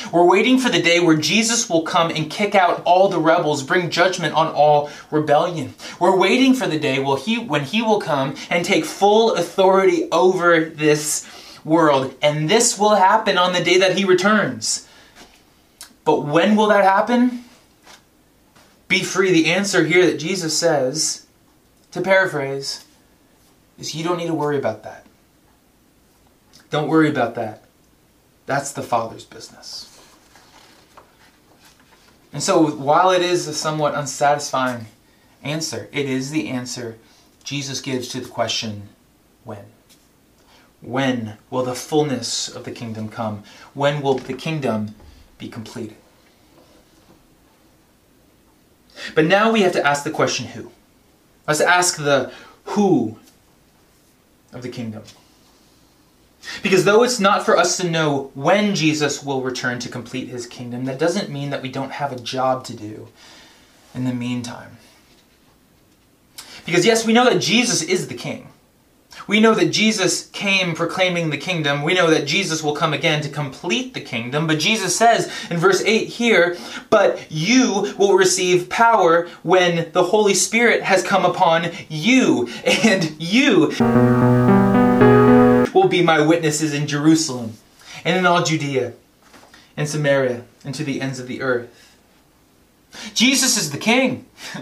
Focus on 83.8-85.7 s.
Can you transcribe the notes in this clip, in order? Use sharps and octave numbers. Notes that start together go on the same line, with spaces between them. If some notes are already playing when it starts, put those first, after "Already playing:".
Already playing: B2 A#3 G4
B2
B2
G3
B3
B2 G#4
B3